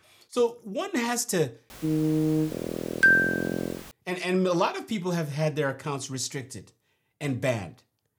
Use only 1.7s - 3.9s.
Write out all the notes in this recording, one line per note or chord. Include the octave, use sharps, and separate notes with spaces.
D#3
E1
F1 G6